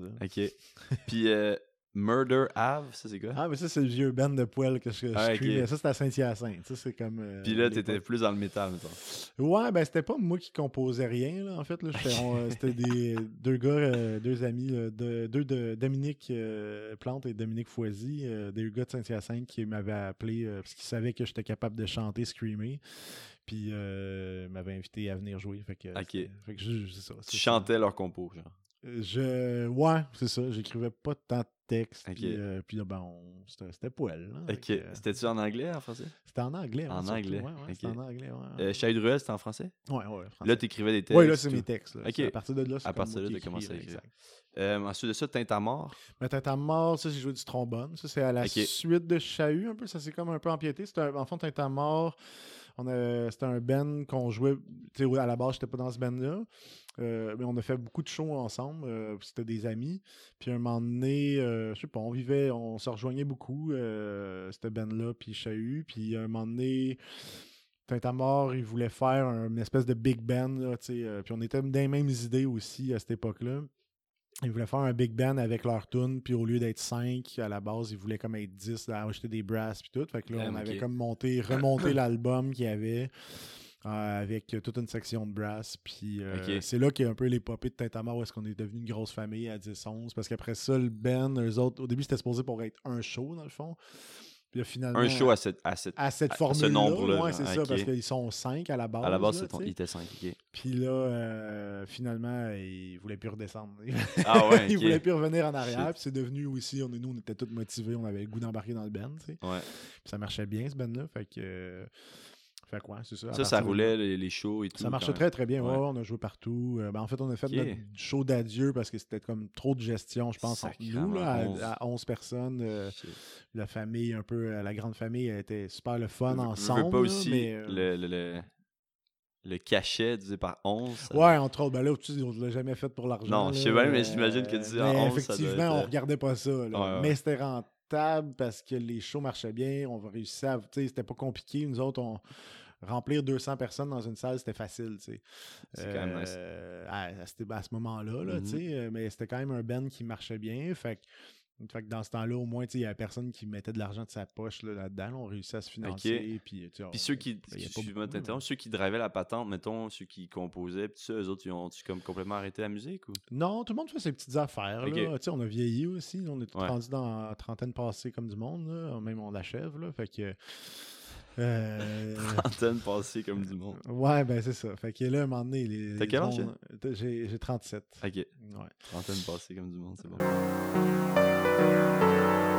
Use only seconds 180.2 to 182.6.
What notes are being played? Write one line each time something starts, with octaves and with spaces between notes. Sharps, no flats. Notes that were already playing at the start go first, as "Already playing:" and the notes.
Already playing: F#2 D#3 F#3 C5
F#2
D#3 F#3
F#2 D5
B4
D#3 F#3
F#2 A4
F#3